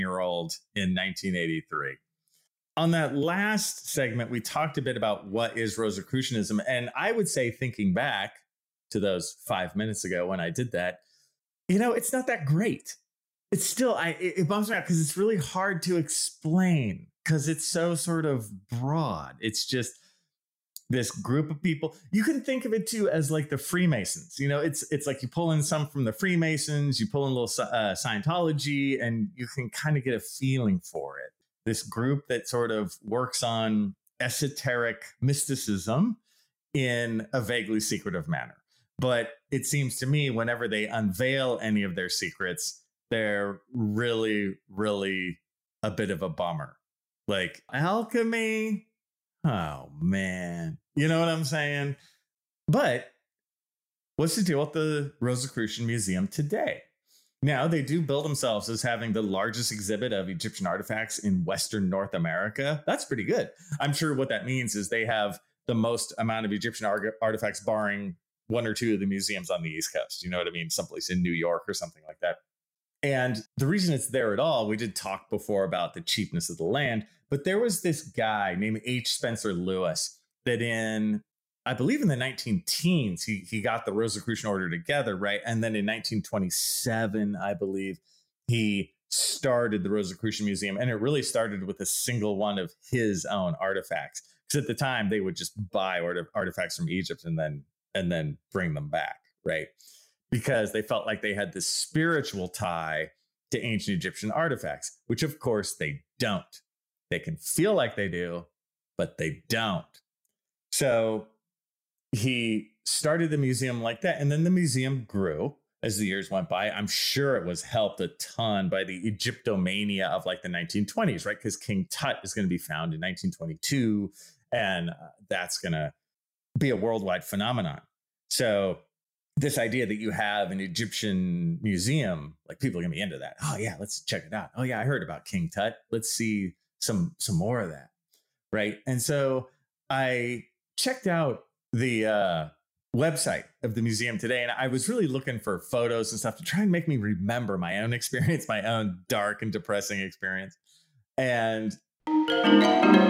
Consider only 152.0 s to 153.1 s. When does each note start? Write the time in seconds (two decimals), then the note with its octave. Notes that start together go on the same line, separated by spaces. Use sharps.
152.07 D#4
152.28 A#4 C5 F5
152.44 G#3 B3 D4 D#4 F4 A#4
152.61 F4 D#5 E5 F#5 B5
152.82 G3 A3 B3 D#4 F#4 G4
152.94 F4 C5 C#5